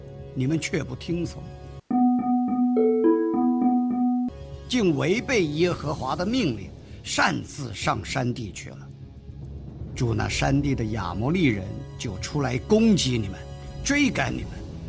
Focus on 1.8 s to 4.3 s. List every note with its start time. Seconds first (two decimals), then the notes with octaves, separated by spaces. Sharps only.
1.91 B3
2.19 B3
2.48 B3
2.77 A4
3.04 E4
3.34 B3
3.62 B3
3.91 B3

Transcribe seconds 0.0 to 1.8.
你们却不听从。